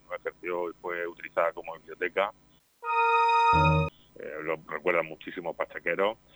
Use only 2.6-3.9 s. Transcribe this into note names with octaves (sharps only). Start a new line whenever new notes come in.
A#4 D#6
E2 D#3 C#5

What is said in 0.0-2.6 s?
¿no? Ejerció y fue utilizada como biblioteca,